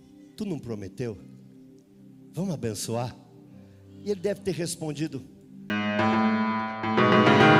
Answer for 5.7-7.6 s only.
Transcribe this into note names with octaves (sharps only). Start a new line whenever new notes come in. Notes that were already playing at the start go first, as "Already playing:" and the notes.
Already playing: G#2
A2
A2
A2
G#2 B2
G#2 B2
A2 C#3
B2 D#3